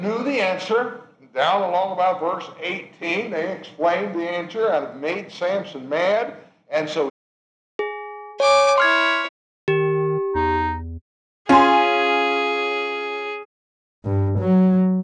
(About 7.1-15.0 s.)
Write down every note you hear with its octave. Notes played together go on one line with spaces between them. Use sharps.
G#4
C#5 G#5 D6
E4 C#5 C6 F6 G#6
D#3 G4
E2 D#4
C#4 F4 G#4 G#5
G2
F#3